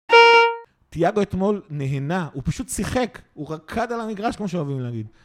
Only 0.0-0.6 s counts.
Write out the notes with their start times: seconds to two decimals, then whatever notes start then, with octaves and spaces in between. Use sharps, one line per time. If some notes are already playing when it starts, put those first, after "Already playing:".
0.10 A#4